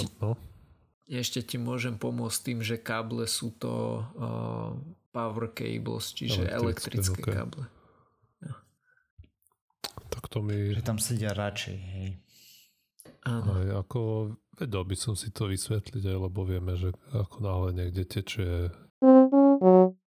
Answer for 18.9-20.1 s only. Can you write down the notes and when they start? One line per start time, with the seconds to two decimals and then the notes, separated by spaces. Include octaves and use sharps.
19.02 C4
19.33 C#4
19.62 F#3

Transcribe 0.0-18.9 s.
by tam... No. Ešte ti môžem pomôcť tým, že káble sú to uh, power cables, čiže elektrické, elektrické okay. káble. Ja. Tak to mi... Že tam sedia radšej, hej. Áno. Aj, ako vedel by som si to vysvetliť aj, lebo vieme, že ako náhle niekde tečie